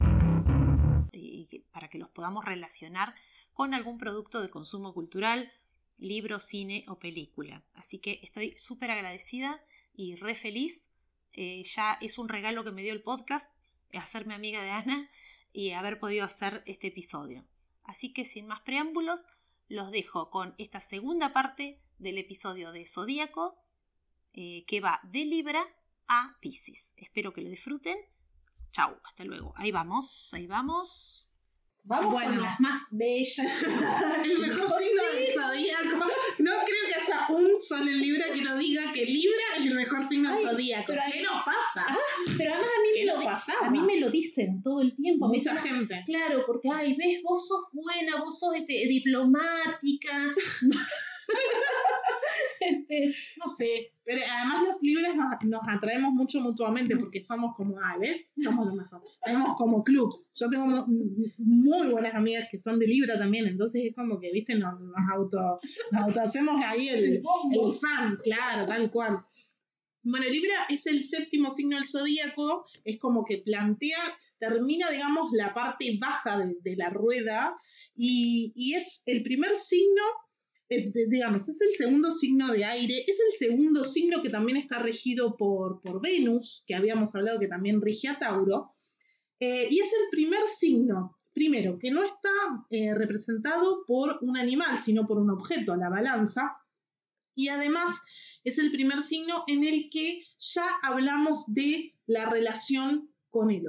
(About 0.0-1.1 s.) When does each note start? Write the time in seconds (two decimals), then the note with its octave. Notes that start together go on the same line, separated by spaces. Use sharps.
0.01 B1 E2 G#2
0.22 G2 E3
0.46 D2 A2 C#3 C4
0.77 D#1 D2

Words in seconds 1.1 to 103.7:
y para que los podamos relacionar con algún producto de consumo cultural, libro, cine o película. Así que estoy súper agradecida y re feliz. Eh, ya es un regalo que me dio el podcast, hacerme amiga de Ana y haber podido hacer este episodio. Así que sin más preámbulos, los dejo con esta segunda parte del episodio de Zodíaco eh, que va de Libra a Pisces. Espero que lo disfruten. Chau, hasta luego. Ahí vamos, ahí vamos. Vamos bueno. con las más bellas. el mejor signo del zodíaco. Un sol en Libra que nos diga que Libra es el mejor signo del zodíaco. ¿Qué nos pasa? Ah, pero además a mí, me lo, a mí me lo dicen todo el tiempo. Mucha gente. Claro, porque, ay, ves, vos sos buena, vos sos este, diplomática. Este, no sé, pero además los libros nos, atraemos mucho mutuamente porque somos como aves, somos lo mejor. Tenemos como clubs. Yo tengo muy buenas amigas que son de Libra también, entonces es como que, viste, nos, auto, nos hacemos ahí el, el fan, claro, tal cual. Bueno, Libra es el séptimo signo del zodíaco, es como que plantea, termina, digamos, la parte baja de, la rueda y, y es el primer signo digamos, es el segundo signo de aire, es el segundo signo que también está regido por, por Venus, que habíamos hablado que también rige a Tauro, eh, y es el primer signo, primero, que no está eh, representado por un animal, sino por un objeto, la balanza, y además es el primer signo en el que ya hablamos de la relación con el